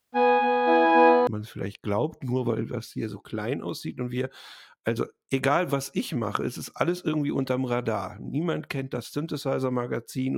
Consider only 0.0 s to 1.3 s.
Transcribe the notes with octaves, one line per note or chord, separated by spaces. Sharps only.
B3 G#5
B3
E4
B3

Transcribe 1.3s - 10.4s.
man es vielleicht glaubt, nur weil das hier so klein aussieht und wir, also egal was ich mache, es ist alles irgendwie unterm Radar. Niemand kennt das Synthesizer-Magazin